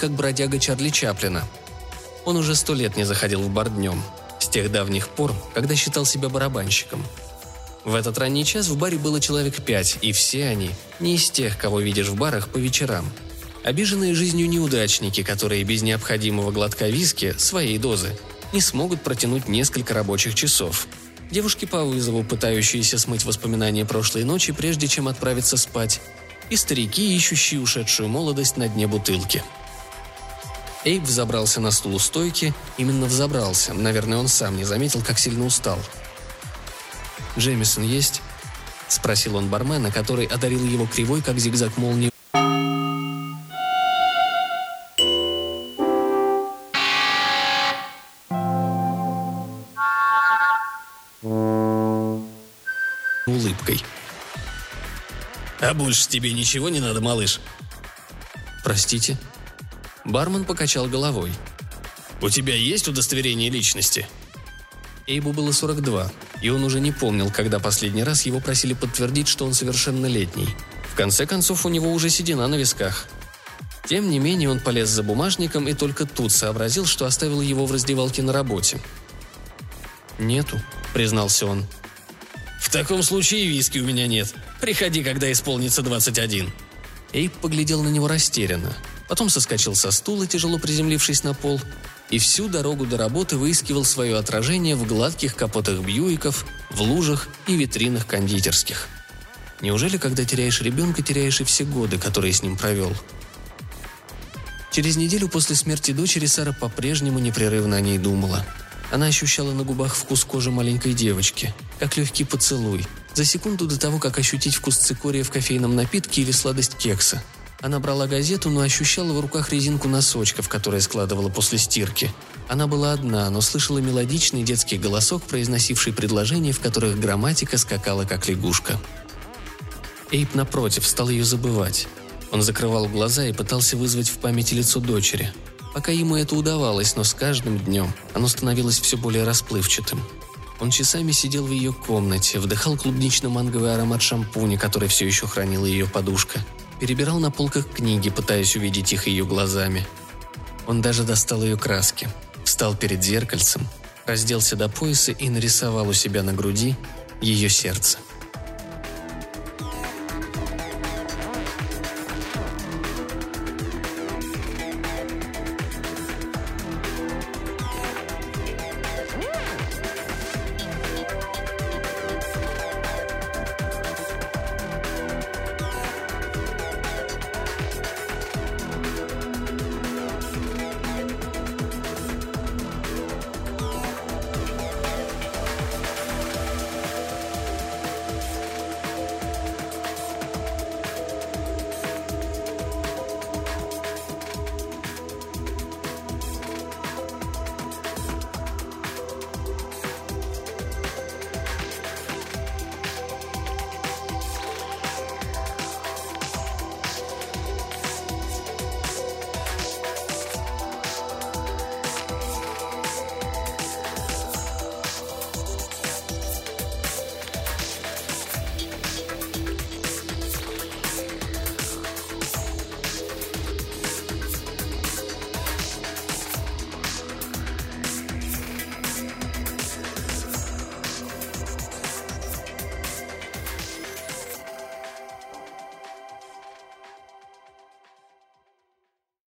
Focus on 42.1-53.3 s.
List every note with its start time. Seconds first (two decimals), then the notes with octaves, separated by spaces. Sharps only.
42.34 D#3 C#4 A5 D#6 C#7 F7
43.56 F5 F#5
44.98 E2 F4 B4 F#7
45.79 C4 D4 E4 G4
46.75 C#4 G4
48.31 A2 F3 C4 E5 G5
49.77 A5 C#6 F6 G6
51.24 A2
52.67 G6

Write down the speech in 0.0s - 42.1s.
как бродяга Чарли Чаплина. Он уже сто лет не заходил в бар днем, тех давних пор, когда считал себя барабанщиком. В этот ранний час в баре было человек пять, и все они не из тех, кого видишь в барах по вечерам. Обиженные жизнью неудачники, которые без необходимого глотка виски, своей дозы, не смогут протянуть несколько рабочих часов– девушки по вызову, пытающиеся смыть воспоминания прошлой ночи, прежде чем отправиться спать, и старики, ищущие ушедшую молодость на дне бутылки. Эйб взобрался на стул у стойки, именно взобрался, наверное, он сам не заметил, как сильно устал. «Джемисон есть?»– спросил он бармена, который одарил его кривой, как зигзаг молнии,